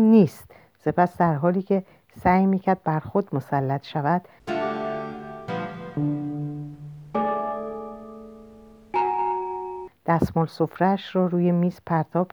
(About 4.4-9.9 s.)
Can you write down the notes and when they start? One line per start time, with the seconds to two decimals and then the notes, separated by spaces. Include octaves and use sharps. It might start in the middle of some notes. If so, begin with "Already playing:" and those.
4.47 D3 A3 F4 F#4
4.61 G4
5.48 D2 F3 G3 B3
5.97 D3
7.15 A3 G#4 D5 G#5 D6
8.94 F#4 G#5 A#5